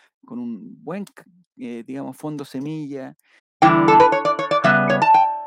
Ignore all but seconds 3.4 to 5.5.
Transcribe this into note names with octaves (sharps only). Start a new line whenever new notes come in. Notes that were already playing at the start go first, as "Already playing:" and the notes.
E2 D3 G3 E4 G5
A4
B4
C#5
D5
C#5
D5
C#3 G3 B3 E5
C#5
A5
G5